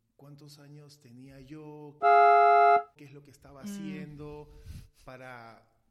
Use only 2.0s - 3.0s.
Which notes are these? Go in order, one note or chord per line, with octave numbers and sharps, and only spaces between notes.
G#4 F5 E6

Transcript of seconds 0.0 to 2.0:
¿cuántos años tenía yo?